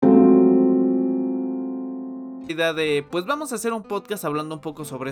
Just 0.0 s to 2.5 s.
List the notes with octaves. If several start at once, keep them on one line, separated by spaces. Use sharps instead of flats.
F3 F#3 G#3 A3 C4 F4